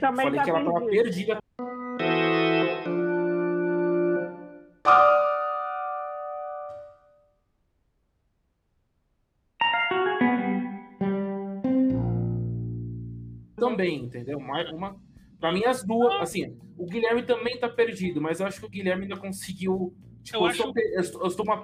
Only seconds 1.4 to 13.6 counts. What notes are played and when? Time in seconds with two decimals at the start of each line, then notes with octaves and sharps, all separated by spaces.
1.59 B3
2.00 E3 F#4 A4 C5 E5 D#6
2.86 F3 D4
4.85 D5 F#5 D6 D#6 F6
9.61 A#5
9.74 F5
9.91 F#4
10.06 G#4
10.21 B3
10.38 G3
11.01 G3
11.64 C4
11.90 A#1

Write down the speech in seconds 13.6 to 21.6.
também, entendeu? Uma, uma, pra mim, as duas, assim, o Guilherme também tá perdido, mas eu acho que o Guilherme ainda conseguiu Tipo, eu, eu, acho... sou, eu, sou, uma